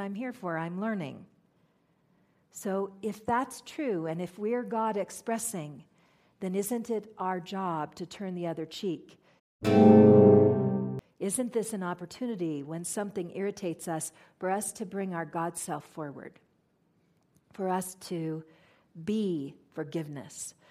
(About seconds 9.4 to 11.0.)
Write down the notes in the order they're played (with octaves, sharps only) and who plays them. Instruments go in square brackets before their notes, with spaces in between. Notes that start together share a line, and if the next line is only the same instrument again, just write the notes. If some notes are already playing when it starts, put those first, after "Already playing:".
[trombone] G#2 [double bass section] C3 G3 [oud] A3 B3 C4